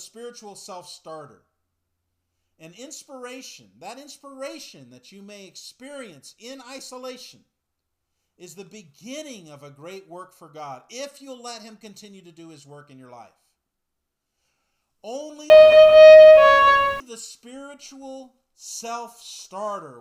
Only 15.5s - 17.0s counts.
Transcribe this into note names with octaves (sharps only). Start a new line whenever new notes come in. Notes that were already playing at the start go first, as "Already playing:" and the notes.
Already playing: D#5
D#5
C#5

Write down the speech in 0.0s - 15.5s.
spiritual self starter. An inspiration, that inspiration that you may experience in isolation, is the beginning of a great work for God if you'll let Him continue to do His work in your life. Only